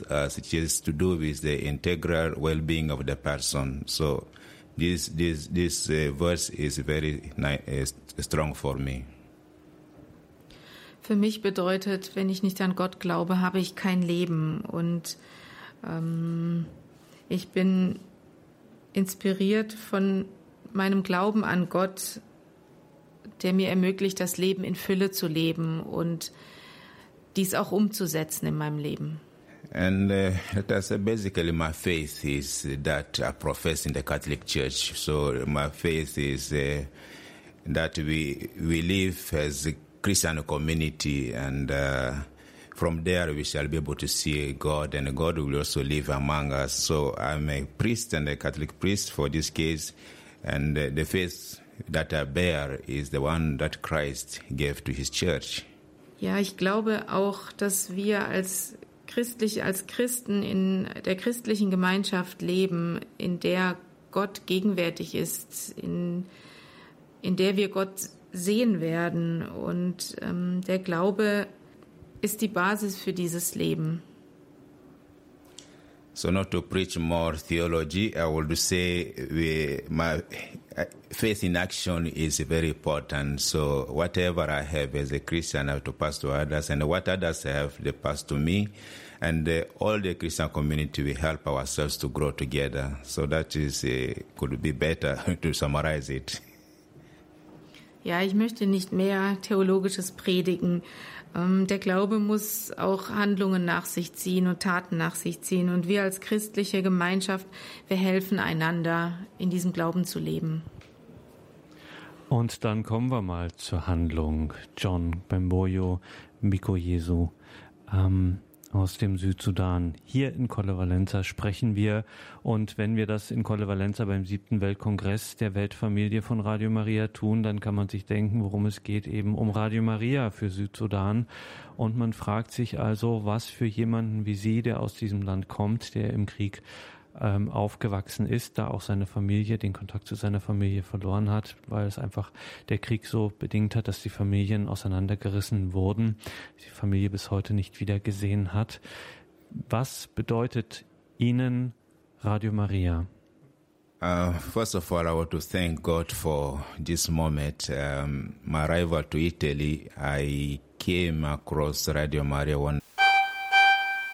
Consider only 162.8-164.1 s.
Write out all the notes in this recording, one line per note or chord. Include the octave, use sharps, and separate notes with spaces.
G5
G5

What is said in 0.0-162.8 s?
earth? It is to do with the integral well-being of the person. So this this this uh, verse is very uh, strong for me. Für mich bedeutet, wenn ich nicht an Gott glaube, habe ich kein Leben und ähm, ich bin inspiriert von meinem Glauben an Gott, der mir ermöglicht, das Leben in Fülle zu leben und dies auch umzusetzen in meinem Leben. And uh, that's uh, basically my faith is that I profess in the Catholic Church. So my faith is uh, that we we live as a Christian community and uh, from there we shall be able to see God and God will also live among us. So I'm a priest and a Catholic priest for this case and uh, the faith that I bear is the one that Christ gave to his church. Ja, ich glaube auch, dass wir als christlich, als Christen in der christlichen Gemeinschaft leben, in der Gott gegenwärtig ist, in, in der wir Gott sehen werden. Und ähm, der Glaube ist die Basis für dieses Leben. So, not to preach more theology, I would say we, my faith in action is very important. So, whatever I have as a Christian, I have to pass to others, and what others have, they pass to me. And uh, all the Christian community, we help ourselves to grow together. So, that is, uh, could be better to summarize it. Ja, ich möchte nicht mehr theologisches predigen. Ähm, der Glaube muss auch Handlungen nach sich ziehen und Taten nach sich ziehen. Und wir als christliche Gemeinschaft, wir helfen einander, in diesem Glauben zu leben. Und dann kommen wir mal zur Handlung. John Bemboyo, Miko Jesu. Ähm, aus dem Südsudan. Hier in Collevalenza sprechen wir und wenn wir das in Collevalenza beim siebten Weltkongress der Weltfamilie von Radio Maria tun, dann kann man sich denken, worum es geht, eben um Radio Maria für Südsudan. Und man fragt sich also, was für jemanden wie Sie, der aus diesem Land kommt, der im Krieg ähm, aufgewachsen ist, da auch seine Familie, den Kontakt zu seiner Familie verloren hat, weil es einfach der Krieg so bedingt hat, dass die Familien auseinandergerissen wurden, die Familie bis heute nicht wieder gesehen hat. Was bedeutet Ihnen Radio Maria? Uh, first of all, I want to thank God for this moment. Um, my arrival to Italy, I came across Radio Maria when